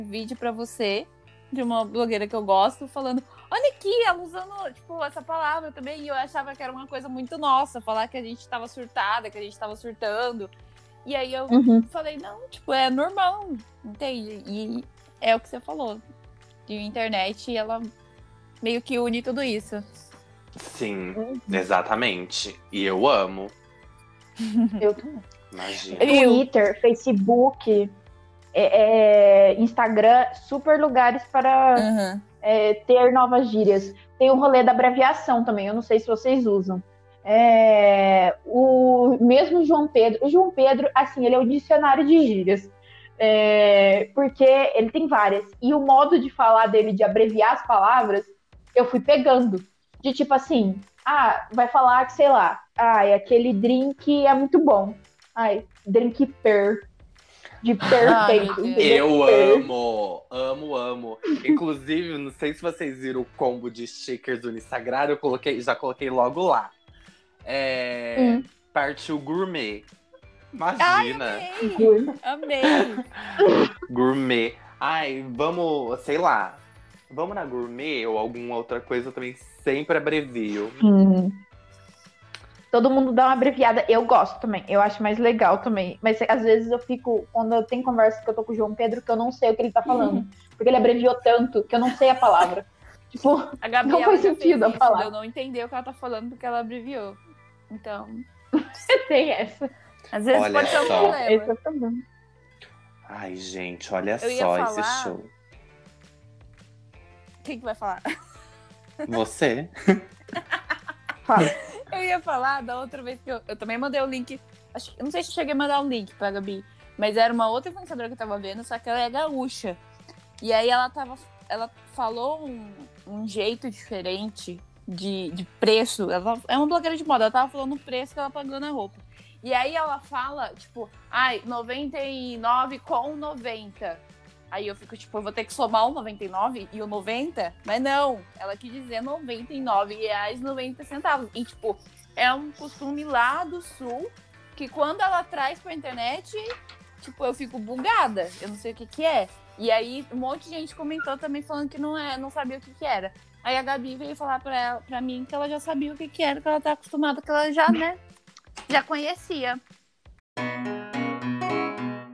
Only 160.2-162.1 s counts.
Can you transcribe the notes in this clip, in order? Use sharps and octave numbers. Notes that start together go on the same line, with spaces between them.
B2 B3 D#4
G#3
B2 A#3 C#4
B2
F#4
G#3 C#4 E4
B2